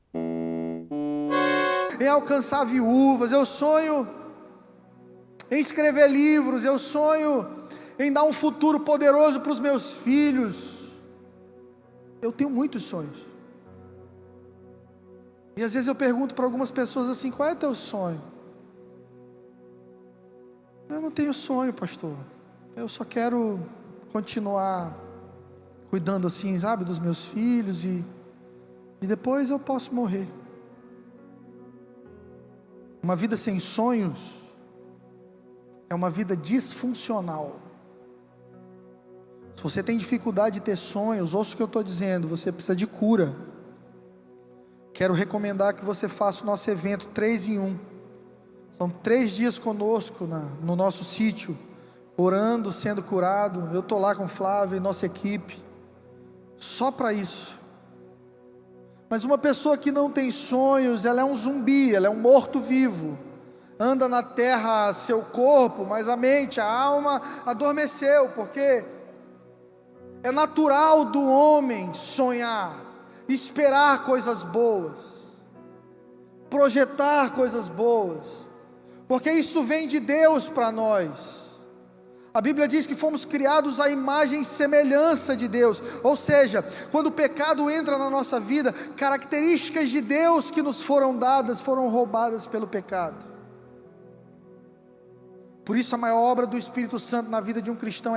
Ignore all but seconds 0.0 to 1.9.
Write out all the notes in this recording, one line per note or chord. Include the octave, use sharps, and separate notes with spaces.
E2
D3
F#4 C5 C#5